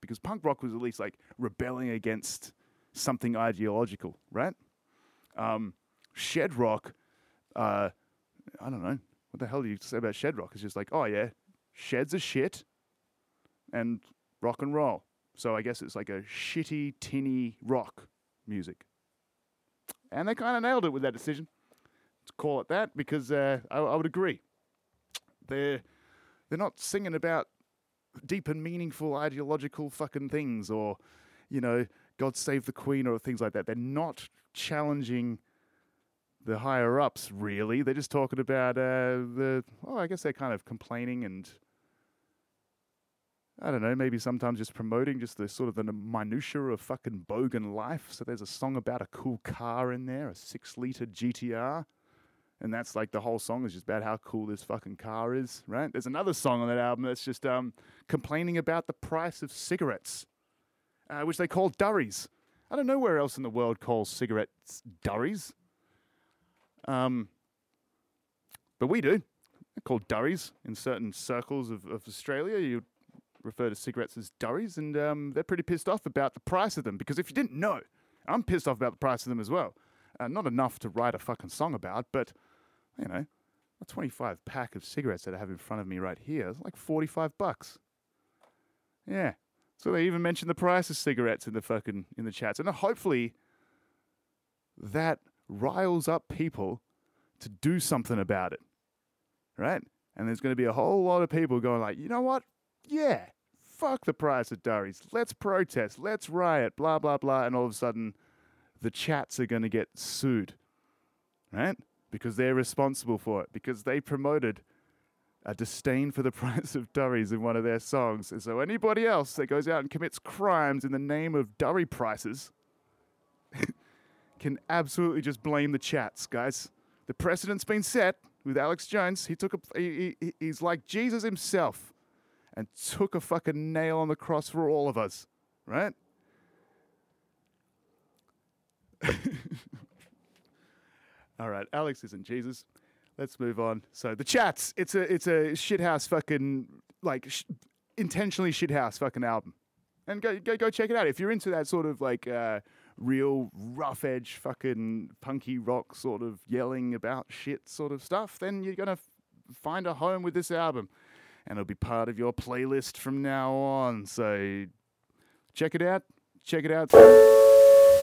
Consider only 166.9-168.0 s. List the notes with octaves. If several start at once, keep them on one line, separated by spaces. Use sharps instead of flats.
A4 C#5